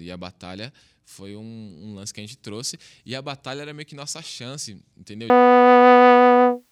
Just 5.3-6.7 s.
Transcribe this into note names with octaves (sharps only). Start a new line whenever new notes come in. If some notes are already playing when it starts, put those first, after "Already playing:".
Already playing: B3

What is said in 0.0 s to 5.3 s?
E a batalha foi um, um lance que a gente trouxe. E a batalha era meio que nossa chance, entendeu?